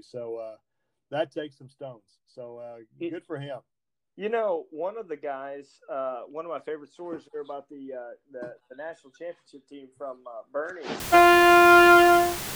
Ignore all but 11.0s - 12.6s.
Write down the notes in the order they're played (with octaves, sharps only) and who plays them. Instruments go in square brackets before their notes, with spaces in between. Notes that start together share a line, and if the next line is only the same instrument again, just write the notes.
[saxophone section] F4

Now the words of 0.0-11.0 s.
So uh, that takes some stones. So uh, good for him. You know, one of the guys, uh, one of my favorite stories are about the, uh, the, the national championship team from uh, Boerne,